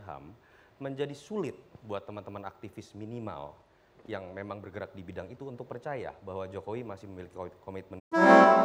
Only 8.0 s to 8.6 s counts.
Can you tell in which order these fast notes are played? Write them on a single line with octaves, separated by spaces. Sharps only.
E4 F#3 G3 C4 A3